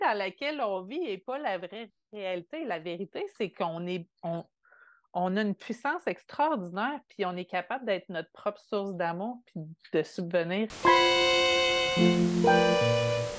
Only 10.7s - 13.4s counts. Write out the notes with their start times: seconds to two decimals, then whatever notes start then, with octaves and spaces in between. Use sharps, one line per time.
10.85 F4 C5 F#5 B5 C6 G#6
11.97 F3 A3 F4
12.44 A#4 B4 D5 G5
12.81 A#2